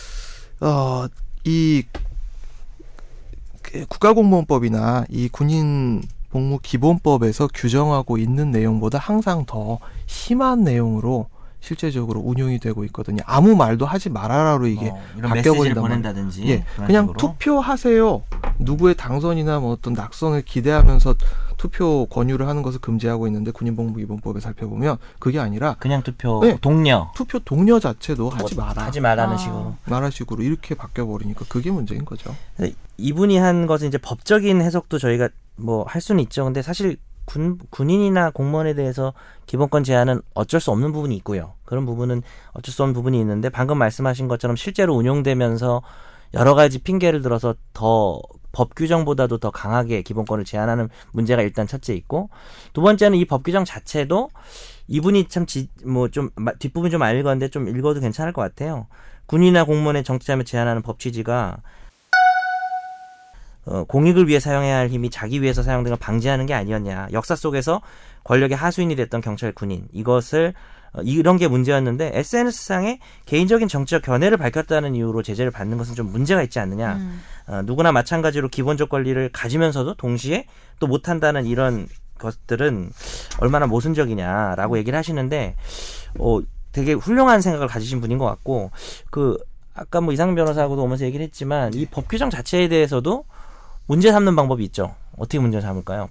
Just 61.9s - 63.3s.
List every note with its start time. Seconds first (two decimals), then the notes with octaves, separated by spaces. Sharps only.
62.13 F#5